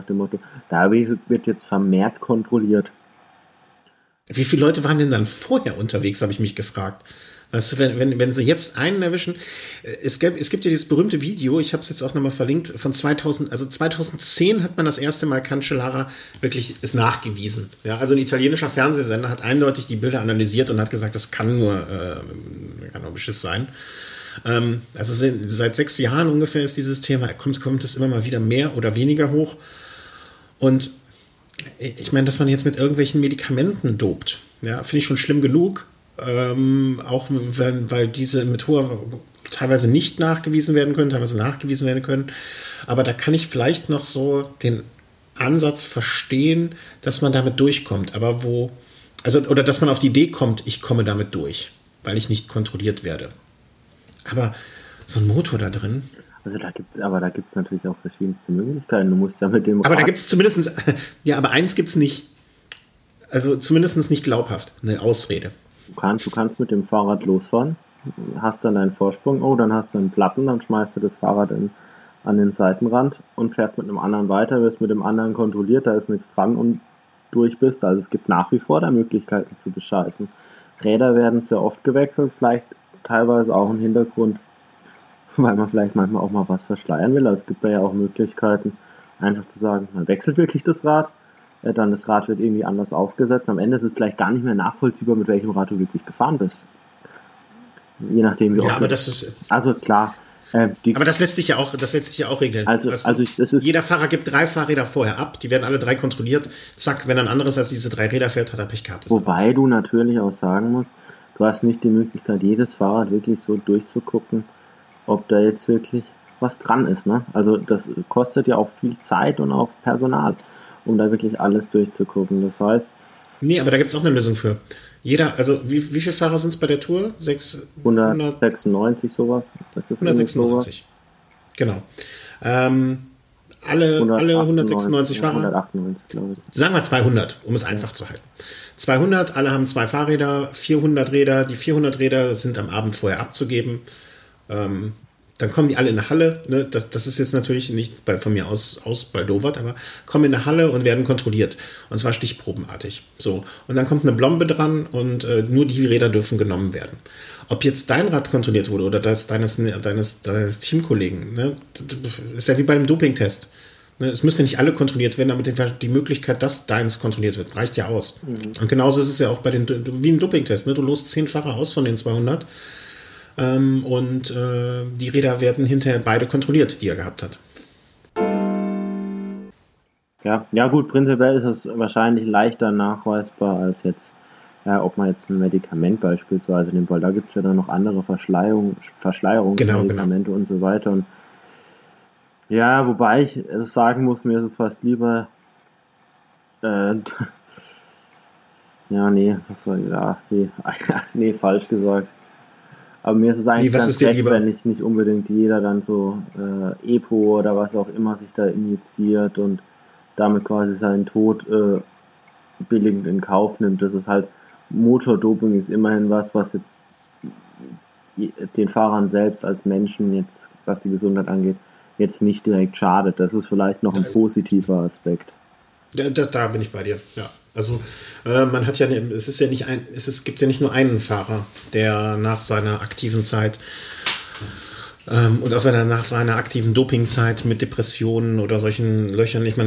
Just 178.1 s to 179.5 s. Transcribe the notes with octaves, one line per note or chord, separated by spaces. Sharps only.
G3 B3 D#4 F4 A4